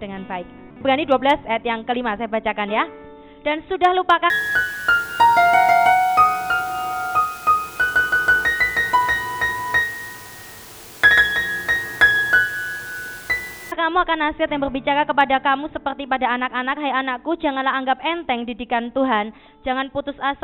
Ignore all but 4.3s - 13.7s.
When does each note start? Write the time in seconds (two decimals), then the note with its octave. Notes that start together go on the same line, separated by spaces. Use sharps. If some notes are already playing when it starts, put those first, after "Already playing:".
Already playing: G#6 A#6
4.55 F#6
4.88 F6
5.20 A#5
5.37 F5
5.53 F#5
5.68 F5
5.86 F#5
6.17 D#6
6.50 F6
7.15 D#6
7.47 D#6
7.80 F#6
7.96 F#6
8.12 F#6
8.28 F#6
8.45 A#6
8.60 B6
8.77 A#6
8.93 B5
9.09 A#6
9.41 A#6
9.74 A#6
11.03 G#6
11.11 A#6
11.18 G#6
11.36 A#6
11.69 A#6
12.01 G#6
12.33 F#6
13.30 B6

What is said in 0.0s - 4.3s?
dengan baik. Berani 12 ayat yang kelima saya bacakan ya. Dan sudah lupakah